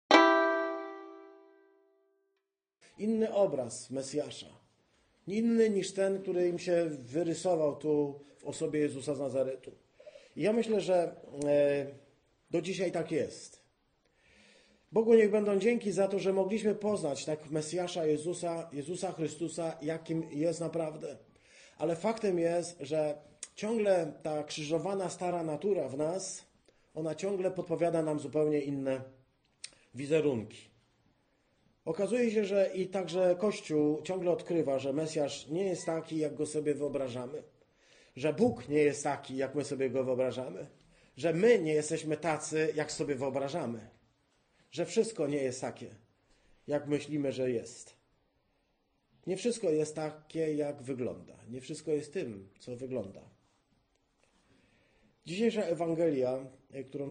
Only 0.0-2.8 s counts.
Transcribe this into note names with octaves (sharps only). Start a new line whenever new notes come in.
E4 G4